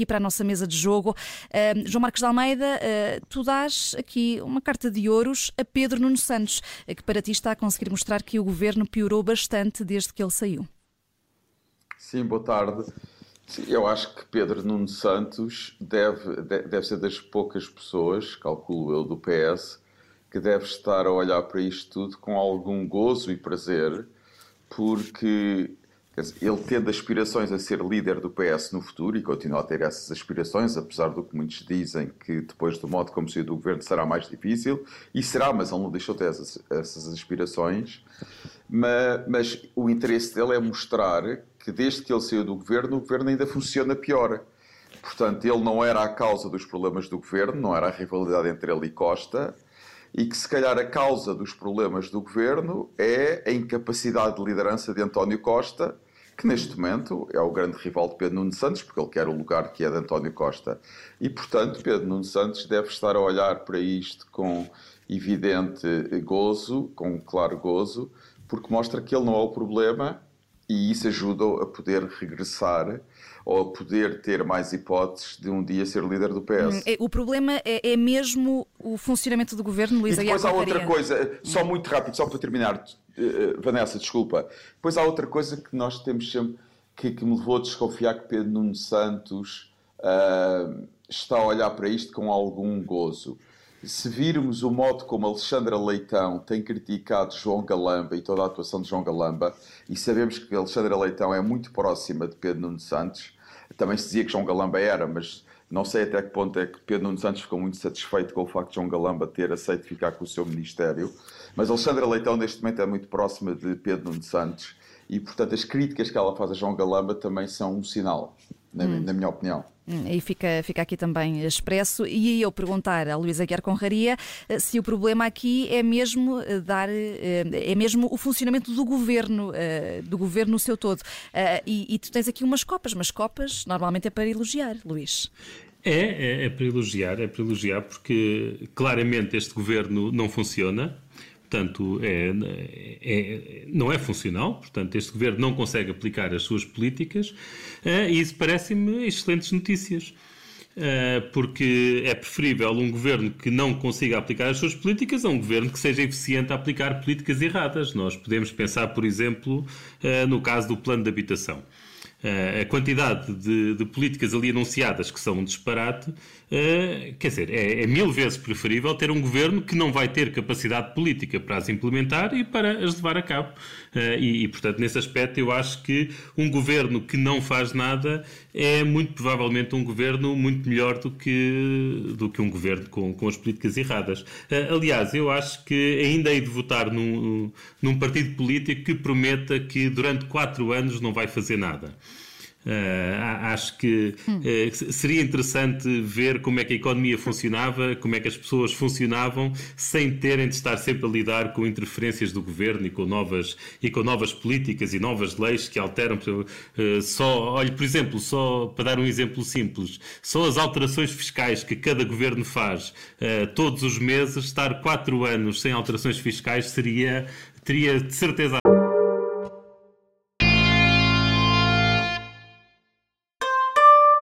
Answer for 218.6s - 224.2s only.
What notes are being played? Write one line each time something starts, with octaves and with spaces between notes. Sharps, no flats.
G3 G#4 A#4 D5
A1 F4
C5
D5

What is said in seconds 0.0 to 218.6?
para a nossa mesa de jogo. Uh, João Marcos de Almeida, uh, tu dás aqui uma carta de ouros a Pedro Nuno Santos, que para ti está a conseguir mostrar que o governo piorou bastante desde que ele saiu. Sim, boa tarde. Eu acho que Pedro Nuno Santos deve, deve ser das poucas pessoas, calculo eu, do PS, que deve estar a olhar para isto tudo com algum gozo e prazer, porque ele tendo aspirações a ser líder do PS no futuro e continua a ter essas aspirações, apesar do que muitos dizem que depois do modo como saiu do governo será mais difícil, e será, mas ele não deixou de ter essas, essas aspirações. Mas, mas, o interesse dele é mostrar que desde que ele saiu do governo, o governo ainda funciona pior. Portanto, ele não era a causa dos problemas do governo, não era a rivalidade entre ele e Costa, e que se calhar a causa dos problemas do governo é a incapacidade de liderança de António Costa que neste momento é o grande rival de Pedro Nuno Santos, porque ele quer o lugar que é de António Costa. E, portanto, Pedro Nuno Santos deve estar a olhar para isto com evidente gozo, com claro gozo, porque mostra que ele não é o problema e isso ajuda a poder regressar ou poder ter mais hipóteses de um dia ser líder do PS. Hum, é, o problema é, é mesmo o funcionamento do governo, Luísa E depois há outra coisa, só muito rápido, só para terminar, uh, Vanessa, desculpa. Depois há outra coisa que nós temos sempre, que, que me levou a desconfiar que Pedro Nuno Santos uh, está a olhar para isto com algum gozo se virmos o modo como Alexandra Leitão tem criticado João Galamba e toda a atuação de João Galamba, e sabemos que Alexandra Leitão é muito próxima de Pedro Nuno Santos, também se dizia que João Galamba era, mas não sei até que ponto é que Pedro Nuno Santos ficou muito satisfeito com o facto de João Galamba ter aceito ficar com o seu ministério. Mas Alexandra Leitão, neste momento, é muito próxima de Pedro Nuno Santos e, portanto, as críticas que ela faz a João Galamba também são um sinal, na, hum. na minha opinião. Hum, e fica, fica aqui também expresso. E eu perguntar a Luísa Guiar Conraria eh, se o problema aqui é mesmo eh, dar eh, é mesmo o funcionamento do governo, do governo no seu todo. E, e tu tens aqui umas copas, mas copas normalmente é para elogiar, Luís. É, é, é, para elogiar, é para elogiar, porque claramente este governo não funciona. Portanto, é, é, não é funcional, portanto, este governo não consegue aplicar as suas políticas é, e isso parece-me excelentes notícias. É, porque é preferível um governo que não consiga aplicar as suas políticas a um governo que seja eficiente a aplicar políticas erradas. Nós podemos pensar, por exemplo, é, no caso do plano de habitação. Eh, a quantidade de, de, políticas ali anunciadas que são um disparate, uh, quer dizer, é, é, mil vezes preferível ter um governo que não vai ter capacidade política para as implementar e para as levar a cabo. Uh, e, e, portanto, nesse aspecto, eu acho que um governo que não faz nada é muito provavelmente um governo muito melhor do que, do que um governo com, com as políticas erradas. aliás, eu acho que ainda hei de votar num, num partido político que prometa que durante quatro anos não vai fazer nada. Uh, acho que uh, seria interessante ver como é que a economia funcionava, como é que as pessoas funcionavam, sem terem de estar sempre a lidar com interferências do governo e com novas, e com novas políticas e novas leis que alteram. Uh, só, olha, por exemplo, só para dar um exemplo simples, só as alterações fiscais que cada governo faz todos os meses, estar quatro anos sem alterações fiscais seria teria de certeza